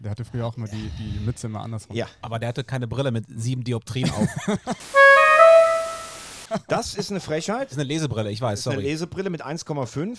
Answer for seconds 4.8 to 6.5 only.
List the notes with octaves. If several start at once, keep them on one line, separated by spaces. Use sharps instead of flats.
C#5
D#5
E5